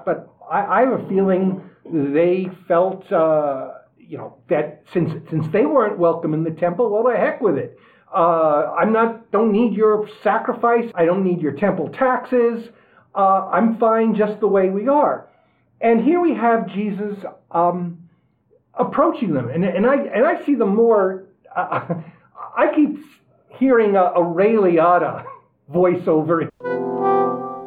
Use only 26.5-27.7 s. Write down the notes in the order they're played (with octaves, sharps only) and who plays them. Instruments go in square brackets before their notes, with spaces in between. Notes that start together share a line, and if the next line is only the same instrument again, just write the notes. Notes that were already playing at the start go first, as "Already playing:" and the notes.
[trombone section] C3 F3 B3 B4
G4